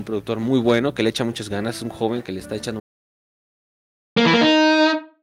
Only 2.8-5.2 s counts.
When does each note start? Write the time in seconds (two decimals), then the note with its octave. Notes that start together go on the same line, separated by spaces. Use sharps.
4.17 A#3
4.25 E3
4.33 A#3
4.41 D#4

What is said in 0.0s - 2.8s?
productor muy bueno que le echa muchas ganas, es un joven que le está echando